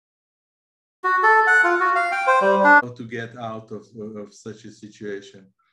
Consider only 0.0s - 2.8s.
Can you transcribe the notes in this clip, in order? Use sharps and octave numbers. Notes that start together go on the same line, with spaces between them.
F#4
A4
F#5
F4
F#4
F5
G5
C5
G3
D4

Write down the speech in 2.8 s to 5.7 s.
to get out of, of such a situation.